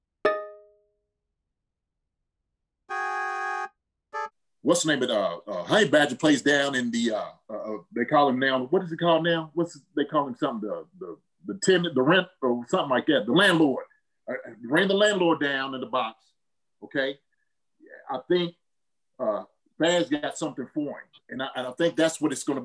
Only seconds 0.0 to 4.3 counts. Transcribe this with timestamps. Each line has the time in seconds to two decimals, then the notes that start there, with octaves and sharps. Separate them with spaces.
0.25 G#4 D#5 D#6 A6
2.90 F#4 G#4 G5 G#5
4.14 G#4 A4 D5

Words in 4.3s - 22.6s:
what's the name of uh, uh, Honey Badger plays down in the uh, uh, uh, they call him now. What is it called now? What's they call him something the the the tenant, the rent or something like that. The landlord. Uh, bring the landlord down in the box. Okay, I think uh, Baz got something for him, and I, and I think that's what it's going to